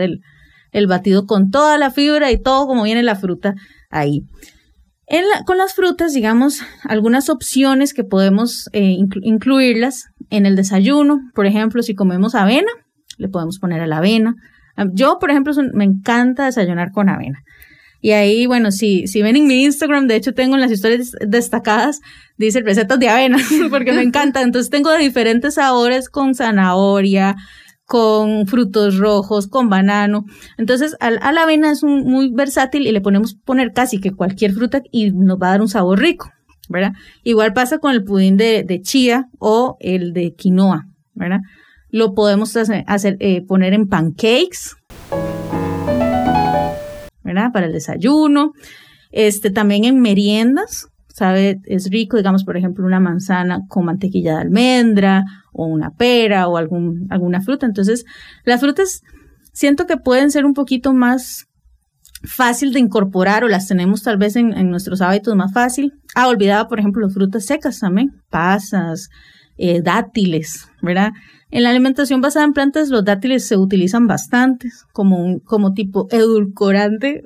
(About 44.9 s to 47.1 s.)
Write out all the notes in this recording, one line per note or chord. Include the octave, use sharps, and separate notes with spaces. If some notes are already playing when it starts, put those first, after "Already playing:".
G#2 E3 C#5
F#2 E3
E2 B2 D5
E5
F#5
E2 C#3 E3 F#5
G#5
F#5
D5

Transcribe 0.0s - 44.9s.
el, el batido con toda la fibra y todo como viene la fruta ahí. con las frutas, digamos, algunas opciones que podemos eh, incluirlas en el desayuno, por ejemplo, si comemos avena, le podemos poner a la avena, yo, por ejemplo, me encanta desayunar con avena. Y ahí, bueno, si, si ven en mi Instagram, de hecho tengo en las historias destacadas, dice recetas de avena, porque me encanta. Entonces tengo de diferentes sabores con zanahoria, con frutos rojos, con banano. Entonces, a, la avena es muy versátil y le ponemos poner casi que cualquier fruta y nos va a dar un sabor rico, ¿verdad? Igual pasa con el pudín de, de chía o el de quinoa, ¿verdad? Lo podemos hacer, eh, poner en pancakes,